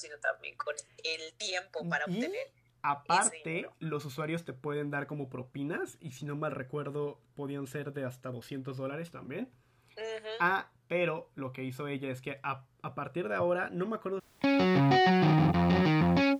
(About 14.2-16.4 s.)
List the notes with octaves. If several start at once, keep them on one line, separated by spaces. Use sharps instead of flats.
C#4
F#3
C#3
F#4
F#3
D#3
F2
F2
F#3
D#3
F2
C#4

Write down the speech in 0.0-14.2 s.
sino también con el tiempo para obtener. Aparte, los usuarios te pueden dar como propinas, y si no mal recuerdo, podían ser de hasta 200 dólares también. Ah, pero lo que hizo ella es que a, partir de ahora, no me acuerdo